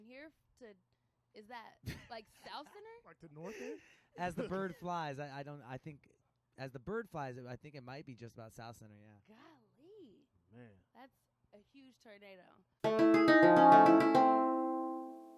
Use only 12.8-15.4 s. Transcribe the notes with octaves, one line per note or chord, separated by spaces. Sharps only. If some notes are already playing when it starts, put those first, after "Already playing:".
A3
E4
G#4
D#4
F3
C#4
A3
E4
E4
C4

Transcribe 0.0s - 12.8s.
Here to is that like South Center? Like the north end. As the bird flies, I, I don't. I think as the bird flies, I think it might be just about South Center. Yeah. Golly. Man, That's a huge tornado.